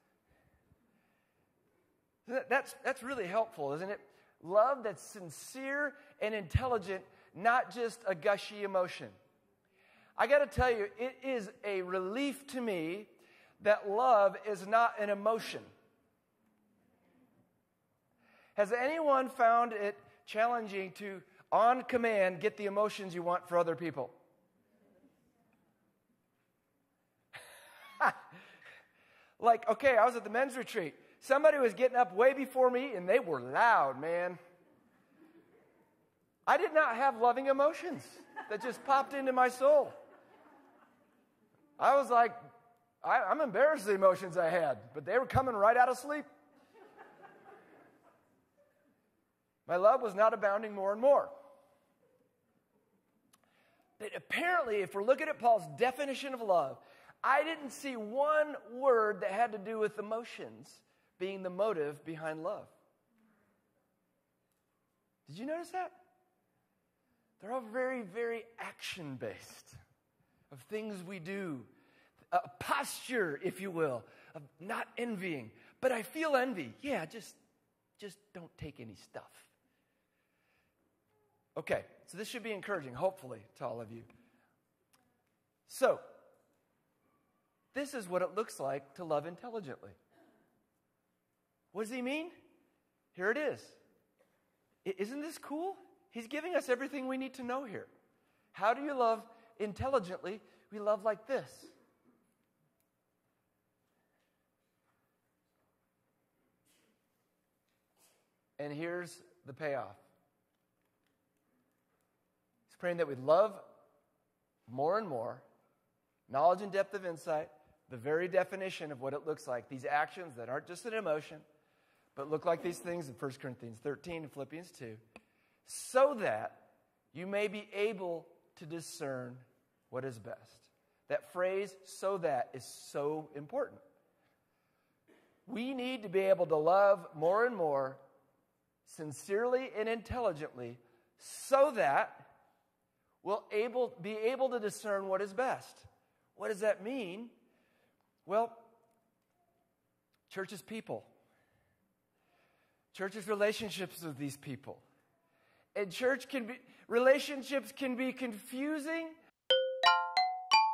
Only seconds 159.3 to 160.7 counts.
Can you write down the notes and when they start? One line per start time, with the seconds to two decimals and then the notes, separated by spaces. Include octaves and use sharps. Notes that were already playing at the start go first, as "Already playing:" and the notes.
159.50 C5
159.83 F5 A5 C6 F6
160.17 F#5
160.51 A5 C#6